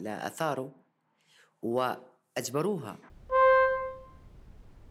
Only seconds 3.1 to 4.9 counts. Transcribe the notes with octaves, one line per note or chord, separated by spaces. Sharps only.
C5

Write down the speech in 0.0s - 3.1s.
لاثاره وأجبروها